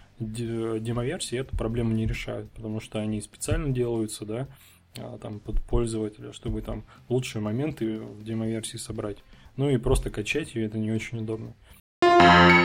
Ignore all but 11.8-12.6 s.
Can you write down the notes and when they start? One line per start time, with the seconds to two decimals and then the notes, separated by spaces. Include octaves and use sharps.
12.02 F4
12.20 F2
12.50 C#7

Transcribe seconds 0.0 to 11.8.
Демоверсии эту проблему не решают, потому что они специально делаются, да, а, там под пользователя, чтобы там лучшие моменты в демоверсии собрать. Ну и просто качать ее это не очень удобно.